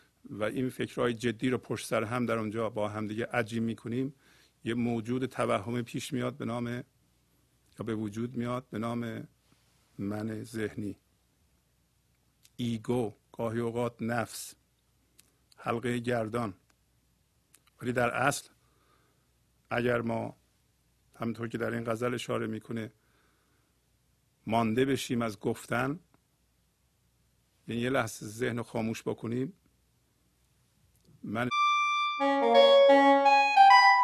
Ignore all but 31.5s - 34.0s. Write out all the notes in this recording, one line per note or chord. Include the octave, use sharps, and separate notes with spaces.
D6
C#4
A#3
C#5
C#4
G#5
G5
B5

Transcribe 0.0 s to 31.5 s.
و این فکرهای جدی رو پشت سر هم در اونجا با همدیگه عجیم می‌کنیم یه موجود توهمی پیش میاد به نام یا به وجود میاد به نام من ذهنی. ایگو گاهی اوقات نفس. حلقه گردان. ولی در اصل اگر ما همونطور که در این غزل اشاره می‌کنه مانده بشیم از گفتن یعنی یه لحظه ذهن رو خاموش بکنیم من